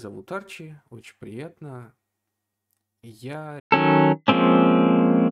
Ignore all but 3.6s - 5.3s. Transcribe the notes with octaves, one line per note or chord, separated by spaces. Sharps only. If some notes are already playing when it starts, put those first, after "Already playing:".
D#3 F#3 C#4 A4
F3 G#3 A#3 C4 C#4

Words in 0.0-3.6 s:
зовут Арчи, очень приятно. Я